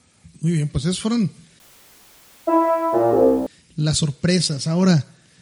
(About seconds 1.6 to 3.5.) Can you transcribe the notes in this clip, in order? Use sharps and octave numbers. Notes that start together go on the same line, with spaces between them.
E4
A#2
C2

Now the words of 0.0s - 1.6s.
Muy bien, pues esas fueron